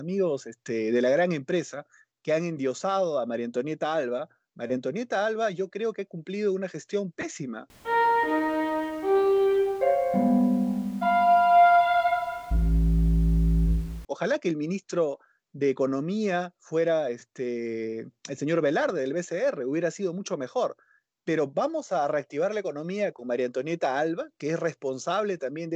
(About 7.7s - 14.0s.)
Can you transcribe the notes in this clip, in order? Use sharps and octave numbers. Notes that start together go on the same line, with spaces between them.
A#4
D#4
G4
C5 C#5 F5
G3 G#3 B3
F5 B5
A1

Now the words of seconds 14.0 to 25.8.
Ojalá que el ministro de Economía fuera este, el señor Velarde del BCR, hubiera sido mucho mejor. Pero vamos a reactivar la economía con María Antonieta Alba, que es responsable también de